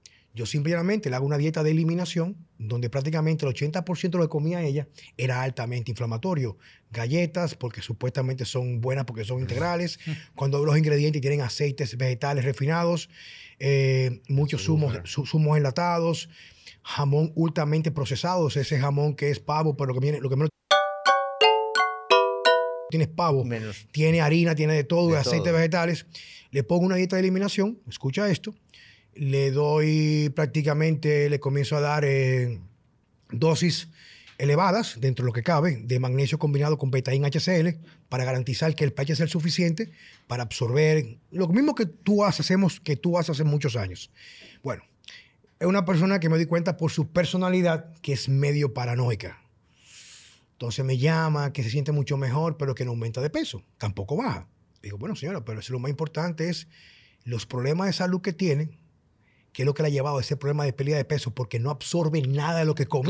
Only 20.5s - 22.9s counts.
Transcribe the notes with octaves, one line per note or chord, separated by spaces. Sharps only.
D5 G5 D6 F#6
C#5 G5 C#6 F#6
A4 C#5 F#5 A5
F#5 C#6 F#6
G4 B4 E5 B5 D6
B4 E5 B5 F#6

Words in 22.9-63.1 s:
tiene es pavo. Menos. Tiene harina, tiene de todo, De aceites vegetales. Le pongo una dieta de eliminación, escucha esto. Le doy prácticamente, le comienzo a dar eh, dosis elevadas, dentro de lo que cabe, de magnesio combinado con betaína HCl para garantizar que el pH sea el suficiente para absorber lo mismo que tú haces, hacemos, que tú haces hace muchos años. Bueno, es una persona que me di cuenta por su personalidad que es medio paranoica. Entonces me llama, que se siente mucho mejor, pero que no aumenta de peso, tampoco baja. Digo, bueno, señora, pero eso lo más importante es los problemas de salud que tiene, que es lo que le ha llevado a ese problema de pérdida de peso, porque no absorbe nada de lo que come.